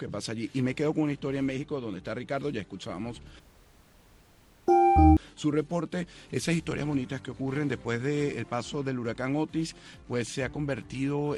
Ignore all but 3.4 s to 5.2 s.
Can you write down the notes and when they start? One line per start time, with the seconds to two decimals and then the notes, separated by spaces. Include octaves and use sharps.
4.68 F4 G5
4.96 D#2 D#4